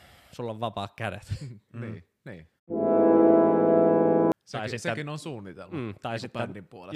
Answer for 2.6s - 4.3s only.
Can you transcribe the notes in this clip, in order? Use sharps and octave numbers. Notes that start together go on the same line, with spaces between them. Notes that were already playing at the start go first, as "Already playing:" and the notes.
A1 G#2 E3 B3 E4